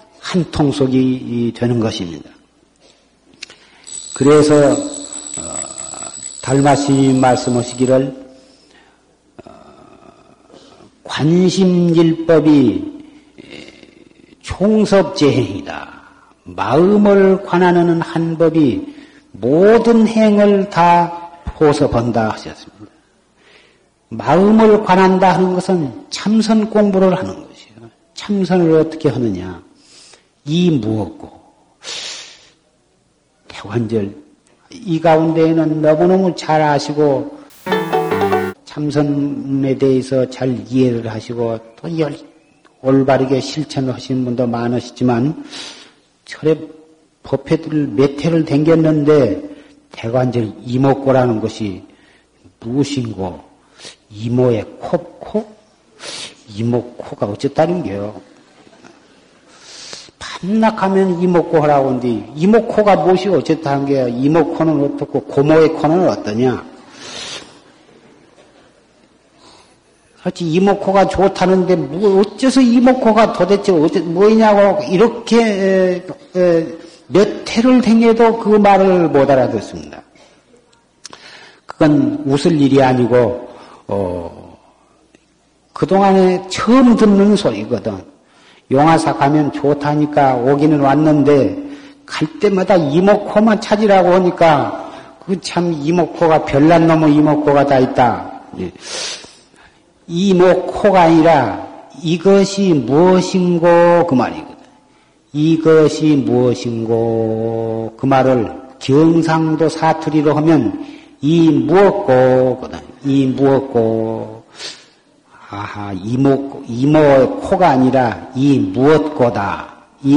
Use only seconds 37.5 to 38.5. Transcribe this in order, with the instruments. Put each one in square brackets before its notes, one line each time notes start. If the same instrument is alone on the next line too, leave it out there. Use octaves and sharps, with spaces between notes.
[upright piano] F#3
[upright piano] E3 [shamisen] A4
[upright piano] E3 [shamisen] F#4 A4
[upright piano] G2 G3 [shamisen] A4
[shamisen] G4
F#4 A4